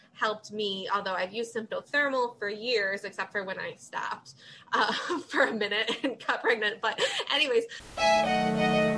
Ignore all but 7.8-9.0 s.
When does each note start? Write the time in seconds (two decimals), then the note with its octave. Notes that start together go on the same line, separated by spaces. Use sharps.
7.98 D#3 F#3 A3 E5 G#5
8.26 D#5 F#5
8.57 D#5 F#5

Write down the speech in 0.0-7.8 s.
helped me. Although I've used symptothermal for years, except for when I stopped uh, for a minute and got pregnant. But anyways,